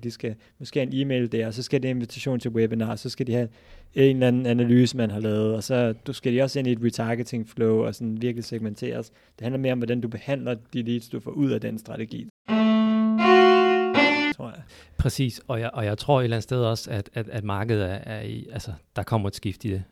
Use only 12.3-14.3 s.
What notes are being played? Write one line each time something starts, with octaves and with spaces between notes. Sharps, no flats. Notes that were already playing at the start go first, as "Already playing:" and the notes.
A3
F4 F#4
D4